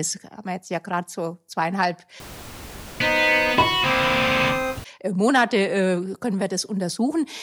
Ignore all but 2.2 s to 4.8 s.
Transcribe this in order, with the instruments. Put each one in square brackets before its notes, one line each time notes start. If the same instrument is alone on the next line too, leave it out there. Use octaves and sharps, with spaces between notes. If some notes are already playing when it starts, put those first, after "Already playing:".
[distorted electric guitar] B3 [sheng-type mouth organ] D#4 C5
[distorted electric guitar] F#4 [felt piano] B5
[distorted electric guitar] D3 A#3 [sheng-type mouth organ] C4 C5 D#6